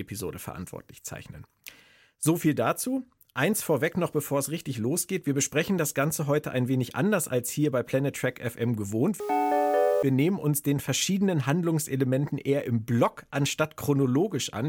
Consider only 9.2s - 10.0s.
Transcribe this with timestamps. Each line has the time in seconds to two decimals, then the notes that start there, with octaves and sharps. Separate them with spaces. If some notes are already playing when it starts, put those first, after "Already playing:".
Already playing: G#4
9.29 D4 F#5 A5
9.51 G#4 D5 F#5
9.74 G#4 B4 D5